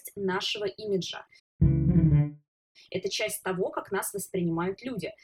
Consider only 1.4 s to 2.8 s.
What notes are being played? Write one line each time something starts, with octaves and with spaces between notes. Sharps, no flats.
C#2 C#3 E3
F3
E3
D#3
D3